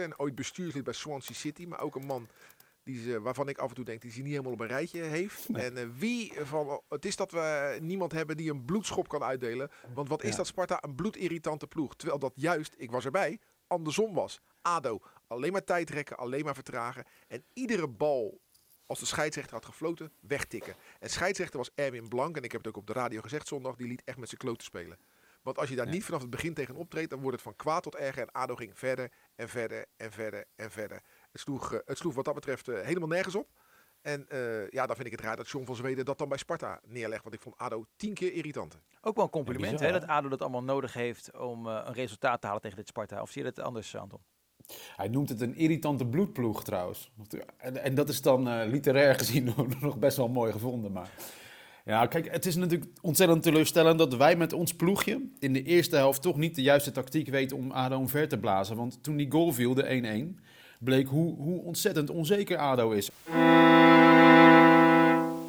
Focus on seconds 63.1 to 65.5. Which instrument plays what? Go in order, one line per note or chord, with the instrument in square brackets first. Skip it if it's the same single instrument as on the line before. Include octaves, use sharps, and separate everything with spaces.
[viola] E3 C4